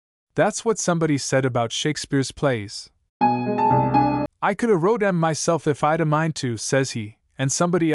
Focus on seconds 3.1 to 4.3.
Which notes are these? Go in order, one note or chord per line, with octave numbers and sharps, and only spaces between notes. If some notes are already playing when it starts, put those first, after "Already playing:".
B2 G#5
G#3
A5
C2
D4 G#5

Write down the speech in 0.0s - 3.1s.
That's what somebody said about Shakespeare's plays.